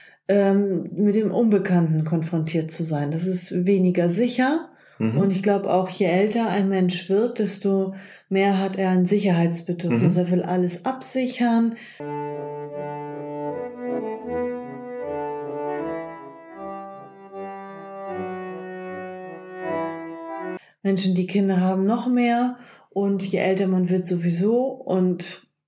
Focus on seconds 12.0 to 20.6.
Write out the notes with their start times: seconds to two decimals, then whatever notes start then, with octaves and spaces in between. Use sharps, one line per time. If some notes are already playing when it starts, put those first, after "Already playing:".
Already playing: D3 D4
12.30 C#3 E3
12.68 F#2 D3 D4
13.07 C#3 E3
13.45 F#2 B3
13.71 B3
13.84 C#3 E3
13.97 A3
14.18 A3
14.22 E2 B3
14.61 C#3 E3
14.99 E2 D3 D4
15.38 C#3 E3
15.65 F#4
15.76 D2 E3 E4
16.15 C#3 E3
16.48 F#4
16.54 D2 G3 G4
16.92 C#3 E3
17.30 G2 G3 G4
17.69 E3
18.07 G2 F#3 F#4
18.46 E3
18.85 G2
19.23 E3
19.61 G2 E3 E4
20.00 E3
20.28 G4
20.39 F#3 F#4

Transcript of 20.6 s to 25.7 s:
Menschen, die Kinder haben, noch mehr. Und je älter man wird sowieso und